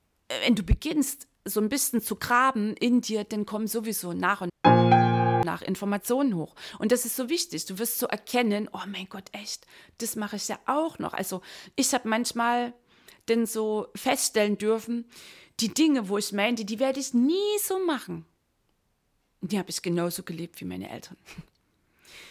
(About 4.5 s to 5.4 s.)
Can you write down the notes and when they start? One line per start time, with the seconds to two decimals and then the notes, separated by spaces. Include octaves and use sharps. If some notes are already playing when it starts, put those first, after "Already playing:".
4.65 A#2 F3 G#5
4.92 G5